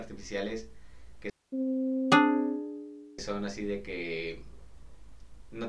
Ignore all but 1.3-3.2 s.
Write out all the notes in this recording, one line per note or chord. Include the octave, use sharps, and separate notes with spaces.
C4
D4 G#4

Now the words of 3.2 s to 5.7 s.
son así de que no